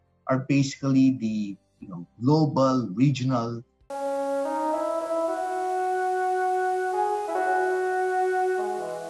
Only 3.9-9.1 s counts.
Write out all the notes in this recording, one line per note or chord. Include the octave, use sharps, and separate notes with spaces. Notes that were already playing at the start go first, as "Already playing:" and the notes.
Already playing: C#4
D#4
E4
E4
F#4
G#4
E4
F#4
G#3
E3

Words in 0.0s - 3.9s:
are basically the you know global, regional,